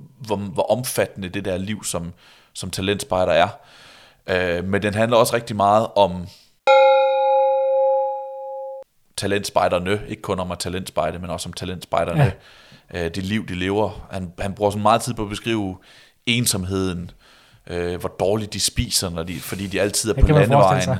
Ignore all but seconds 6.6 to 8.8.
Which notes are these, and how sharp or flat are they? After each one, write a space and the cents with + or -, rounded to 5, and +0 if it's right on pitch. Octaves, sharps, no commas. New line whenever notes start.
C5 +35 G#5 +0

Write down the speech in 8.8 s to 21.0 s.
talentspejderne, ikke kun om at talentspejde, men også om talentspejderne, ja. øh, det liv, de lever. Han, han bruger så meget tid på at beskrive ensomheden, øh, hvor dårligt de spiser, når de, fordi de altid er på landevejen.